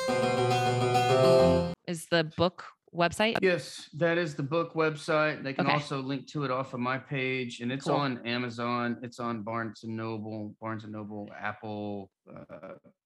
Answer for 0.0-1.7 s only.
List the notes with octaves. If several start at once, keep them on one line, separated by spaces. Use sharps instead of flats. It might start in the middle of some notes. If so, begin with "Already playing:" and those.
Already playing: C5
B2
B2
B2
B3
B2
B2
B3
C3
F3
F2